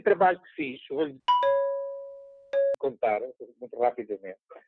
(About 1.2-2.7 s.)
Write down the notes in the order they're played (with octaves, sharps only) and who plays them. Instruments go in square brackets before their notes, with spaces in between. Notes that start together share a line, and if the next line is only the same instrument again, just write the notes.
[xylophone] B5
C#5
C#5